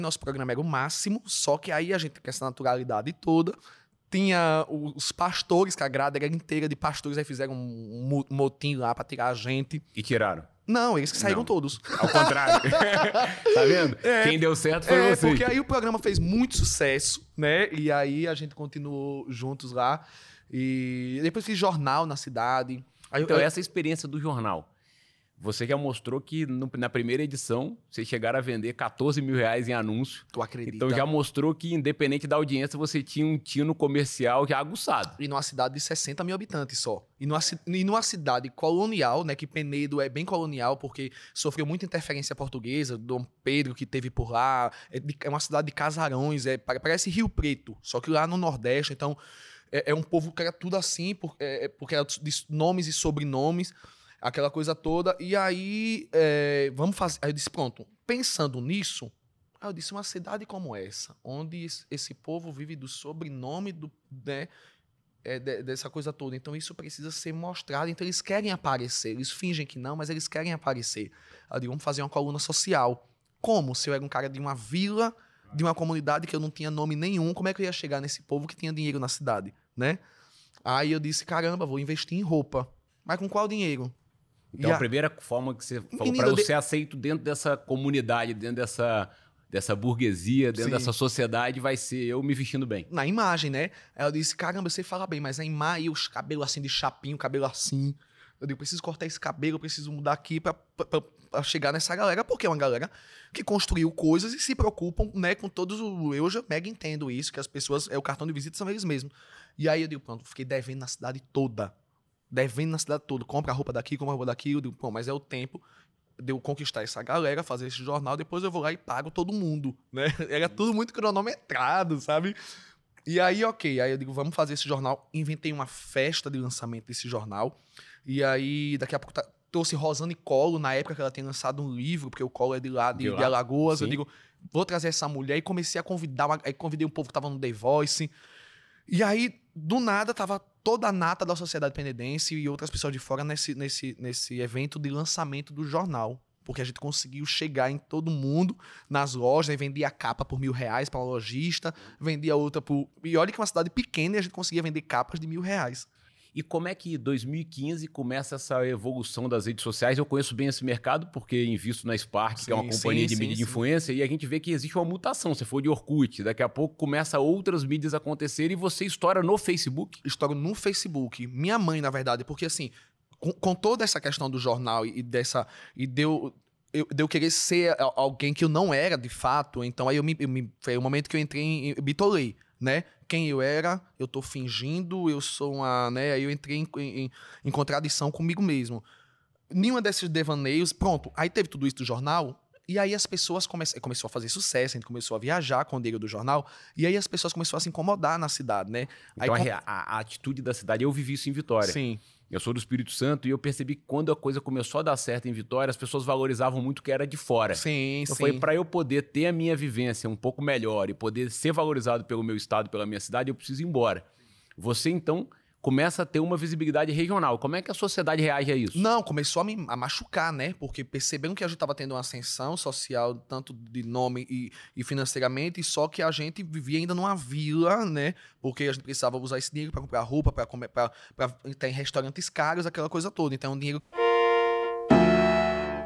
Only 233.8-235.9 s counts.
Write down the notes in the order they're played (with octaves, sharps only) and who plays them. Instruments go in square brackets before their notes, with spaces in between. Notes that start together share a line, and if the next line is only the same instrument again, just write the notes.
[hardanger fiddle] F4 A#4
[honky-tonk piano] D2 F3 [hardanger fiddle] F#4 E5